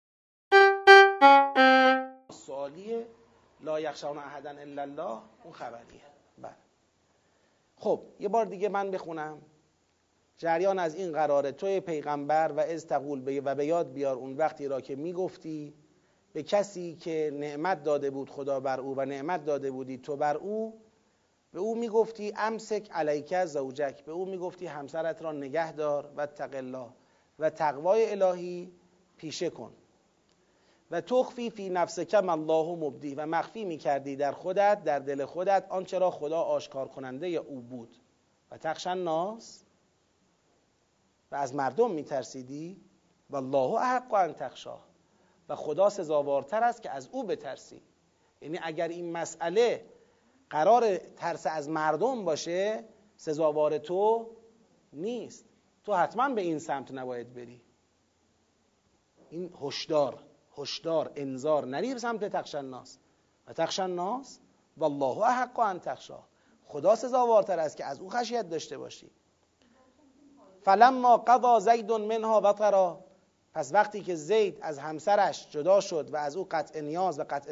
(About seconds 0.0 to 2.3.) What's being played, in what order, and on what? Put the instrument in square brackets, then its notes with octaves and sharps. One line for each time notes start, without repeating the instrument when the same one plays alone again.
[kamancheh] G4
G4
C#4
C4